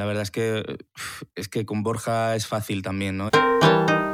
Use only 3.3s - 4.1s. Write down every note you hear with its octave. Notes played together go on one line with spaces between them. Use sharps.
C4 A#4
E3 G3 C#5 A5
D#4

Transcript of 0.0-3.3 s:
La verdad es que es que con Borja es fácil también, ¿no?